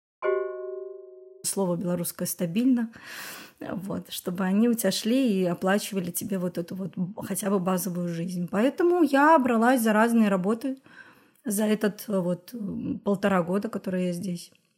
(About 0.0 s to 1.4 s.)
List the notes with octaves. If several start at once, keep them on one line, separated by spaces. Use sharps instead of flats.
F#4 G4 C5 D#5 G#5 C6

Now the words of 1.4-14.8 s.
слово белорусское стабильно, вот, чтобы они у тебя шли и оплачивали тебе вот эту вот хотя бы базовую жизнь. Поэтому я бралась за разные работы за этот э, вот полтора года, которые я здесь.